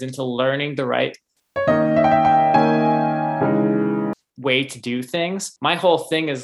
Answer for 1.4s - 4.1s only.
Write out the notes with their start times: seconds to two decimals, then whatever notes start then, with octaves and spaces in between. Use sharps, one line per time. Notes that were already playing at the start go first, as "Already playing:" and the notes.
1.56 C#5
1.67 D#3 A#3 C#4 D#5
1.96 E5
2.04 G5
2.11 E5
2.25 G5
2.54 D#3 A#3 C#4 G#5
3.41 C#3 E3 G#3 D#4